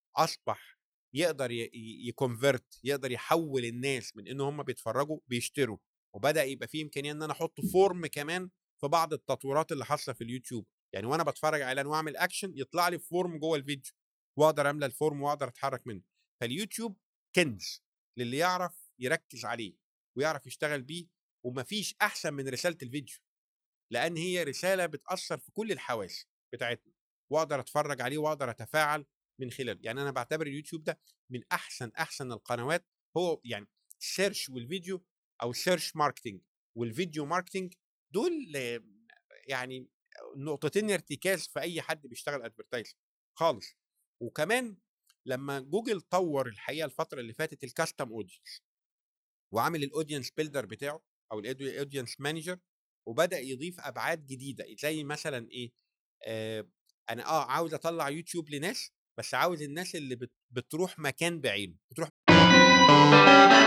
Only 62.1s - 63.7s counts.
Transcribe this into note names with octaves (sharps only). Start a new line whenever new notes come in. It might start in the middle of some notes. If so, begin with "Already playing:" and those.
A1 F#2 E3 F3 D#4 B4
F#2 C4 C5 B6
D3 G#4 D5
G3 B4 D5
C#4 G5
G3 A3 C#4 B5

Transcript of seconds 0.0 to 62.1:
أصبح يقدر ي convert يقدر يحول الناس من إن هم بيتفرجوا بيشتروا. وبدأ يبقى فيه إمكانية إن أنا أحط form كمان في بعض التطويرات اللي حاصلة في اليوتيوب. يعني وأنا بتفرج على اعلان واعمل اكشن يطلع لي form جوه الفيديو وأقدر أملى ال form وأقدر أتحرك منه. فاليوتيوب كنز للي يعرف يركز عليه ويعرف يشتغل بيه ومفيش أحسن من رسالة الفيديو لأن هي رسالة بتأثر في كل الحواس بتاعتنا وأقدر أتفرج عليه وأقدر أتفاعل من خلاله. يعني أنا بعتبر اليوتيوب ده من أحسن أحسن القنوات هو يعني ال search والفيديو أو ال search marketing وال video marketing دول يعني نقطتين ارتكاز في أي حد بيشتغل advertise خالص. وكمان لما جوجل طور الحقيقة الفترة اللي فاتت ال custom audience وعامل ال audience builder بتاعه أو ال audience manager وبدأ يضيف أبعاد جديدة زي مثلا إيه آه أنا آه عاوز أطلع يوتيوب لناس بس عاوز الناس اللي بت- بتروح مكان بعينه بتروح